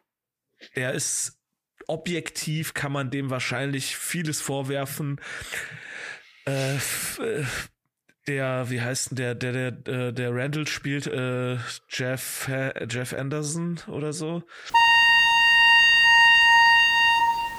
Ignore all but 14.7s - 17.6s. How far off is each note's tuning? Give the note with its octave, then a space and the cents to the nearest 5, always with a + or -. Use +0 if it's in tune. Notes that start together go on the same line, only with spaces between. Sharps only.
A#5 -5